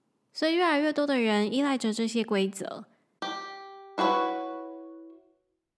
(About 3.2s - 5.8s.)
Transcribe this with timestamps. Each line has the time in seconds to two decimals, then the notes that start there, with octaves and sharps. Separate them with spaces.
3.22 G4
3.98 E4 F#4 G#4 B4 C#5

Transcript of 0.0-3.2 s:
所以越来越多的人依赖着这些规则。